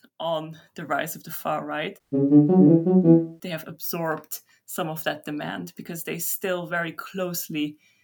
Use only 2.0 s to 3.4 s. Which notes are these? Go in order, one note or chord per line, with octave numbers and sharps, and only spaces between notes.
C#3
D3
F#3
D3
E3
F#3
E3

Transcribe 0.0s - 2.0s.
on the rise of the far right.